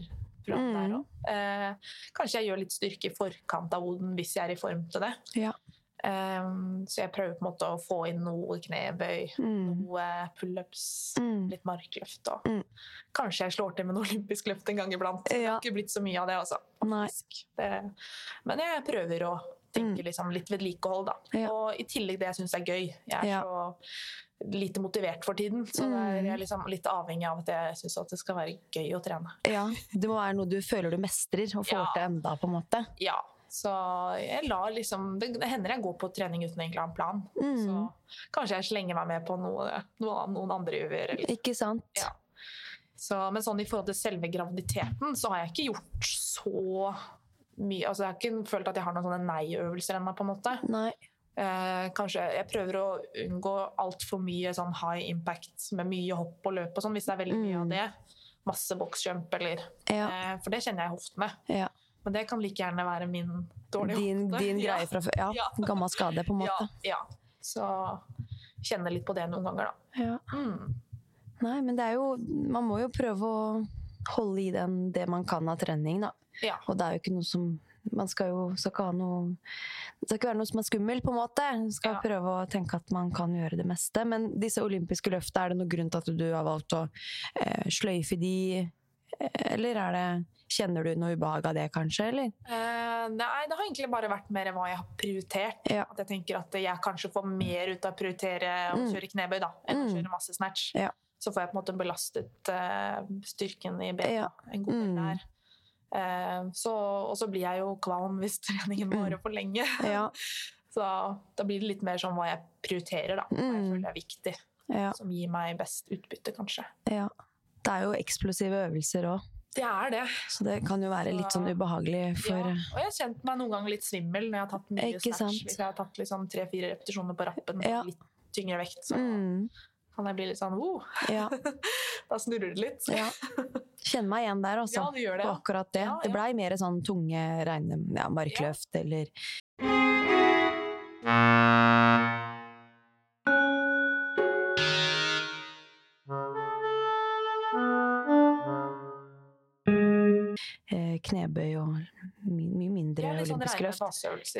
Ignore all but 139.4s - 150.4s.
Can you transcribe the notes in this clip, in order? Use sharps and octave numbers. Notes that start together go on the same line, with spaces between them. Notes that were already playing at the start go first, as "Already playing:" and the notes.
C4 G#4
E4 F#4 G#4
A#2
C#4 F#6
F#4 G#4 C#5
D#3
C#3
A4
A4
B3
D4
C#3
G#3